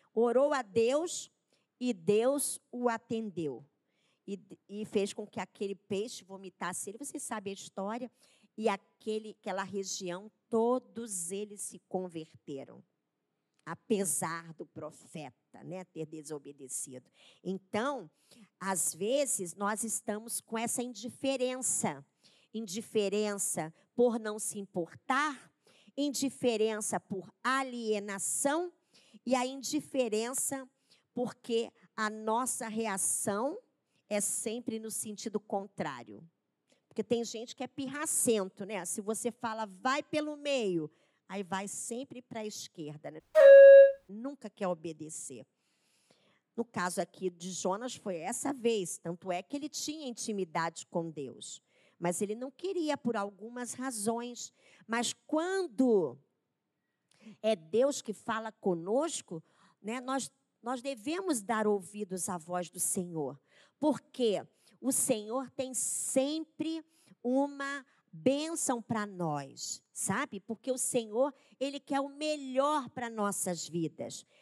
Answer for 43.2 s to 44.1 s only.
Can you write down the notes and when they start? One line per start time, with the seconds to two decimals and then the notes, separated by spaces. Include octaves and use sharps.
43.35 D#5
43.40 C#5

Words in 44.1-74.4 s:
nunca quer obedecer. No caso aqui de Jonas foi essa vez, tanto é que ele tinha intimidade com Deus, mas ele não queria por algumas razões. Mas quando é Deus que fala conosco, né, nós, nós devemos dar ouvidos à voz do Senhor, porque o Senhor tem sempre uma bênção para nós, sabe? Porque o Senhor, Ele quer o melhor para nossas vidas.